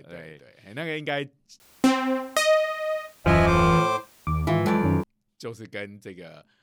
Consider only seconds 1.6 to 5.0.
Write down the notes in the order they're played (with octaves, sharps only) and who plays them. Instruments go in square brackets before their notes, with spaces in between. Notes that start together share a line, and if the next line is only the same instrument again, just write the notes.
[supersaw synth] C4
D#5
[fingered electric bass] D#1 F#2 [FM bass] E3 [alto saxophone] F3 [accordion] D#5 E5 G#5
[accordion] A2 C5 D6
[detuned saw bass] D#2 [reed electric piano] D#3 [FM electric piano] D6
[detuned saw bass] G#2 [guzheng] E3 [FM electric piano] E4 F4
[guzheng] F2 D5 [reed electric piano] F#3 [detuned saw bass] G#3
[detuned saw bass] F#2 [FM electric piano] D#3 C#4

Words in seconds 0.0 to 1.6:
对对那个应该